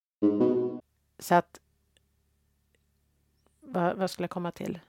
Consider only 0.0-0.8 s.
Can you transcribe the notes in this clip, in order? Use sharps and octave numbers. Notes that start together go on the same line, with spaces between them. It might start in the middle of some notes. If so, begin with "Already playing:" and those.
G#2
B2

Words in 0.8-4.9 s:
så att vad, vad skulle jag komma till?